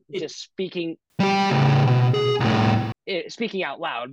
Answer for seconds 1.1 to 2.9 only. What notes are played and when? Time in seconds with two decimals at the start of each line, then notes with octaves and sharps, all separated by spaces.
1.20 G3 G4
1.51 A2 C#3
1.87 B2
2.14 G#4
2.40 C2 A2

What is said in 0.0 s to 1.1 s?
just speaking